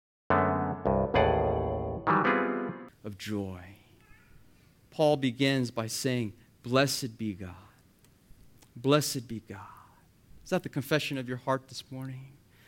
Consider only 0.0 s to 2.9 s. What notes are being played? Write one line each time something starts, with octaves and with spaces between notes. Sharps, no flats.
F#2 D3 G#3 A3 B3
C2 G2
A1 D#2 A2 G#4 D5 F#5
D#3 E3 F#3 G3
G3 B3 C4 E4 F4 G#4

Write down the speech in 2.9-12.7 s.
of joy. Paul begins by saying, Blessed be God. Blessed be God. Is that the confession of your heart this morning?